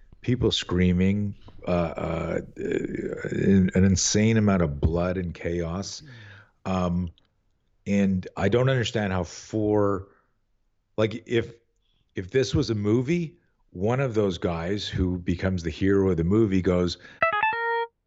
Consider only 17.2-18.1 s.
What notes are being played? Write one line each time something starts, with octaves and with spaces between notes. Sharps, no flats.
E5
G#4
A5
A#4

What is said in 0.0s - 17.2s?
people screaming, uh, uh, an insane amount of blood and chaos. Um, and I don't understand how four, like if if this was a movie, one of those guys who becomes the hero of the movie goes,